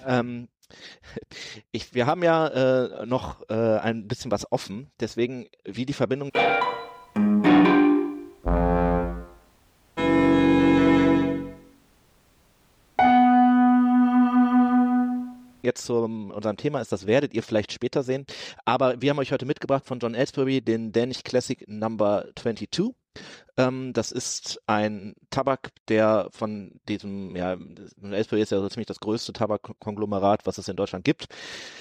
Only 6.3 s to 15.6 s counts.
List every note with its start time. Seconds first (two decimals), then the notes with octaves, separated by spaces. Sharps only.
6.35 A#4 B4 D5 D#5 F5 G5
6.61 B5
7.16 G#2
7.44 F#3 D4 D#4 F4 F#4 B4
7.64 D4 F4 G4 G5 B5
8.46 A1 F2
9.98 F#1 E3
12.99 B3 F#5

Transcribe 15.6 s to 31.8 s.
jetzt zu unserem Thema ist, das werdet ihr vielleicht später sehen. Aber wir haben euch heute mitgebracht von John Ellsbury den Danish Classic Number 22. Ähm, das ist ein Tabak, der von diesem, ja, Ellsbury ist ja so ziemlich das größte Tabakkonglomerat, was es in Deutschland gibt.